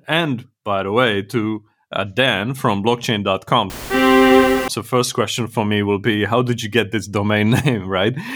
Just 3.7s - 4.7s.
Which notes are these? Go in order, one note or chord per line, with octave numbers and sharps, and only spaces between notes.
C4 G4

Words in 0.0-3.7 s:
And by the way, to uh, Dan from blockchain.com.